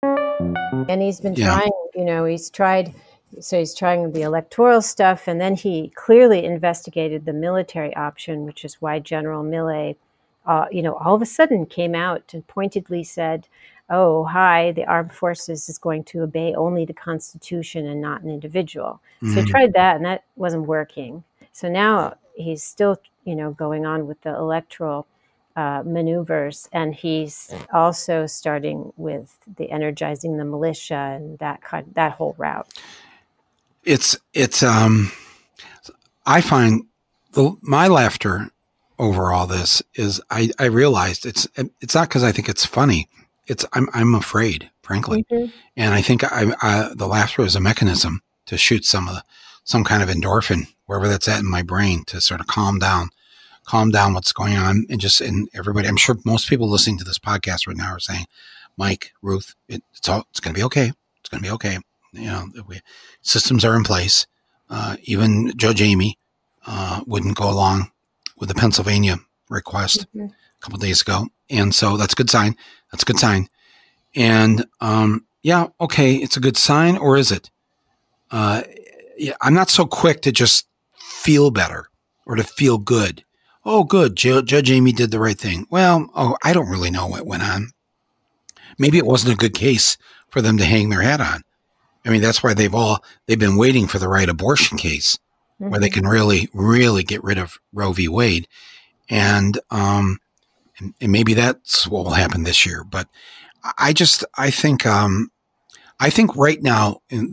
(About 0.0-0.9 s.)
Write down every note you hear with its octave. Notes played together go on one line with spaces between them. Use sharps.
C#4
D5
F2
F#5
C3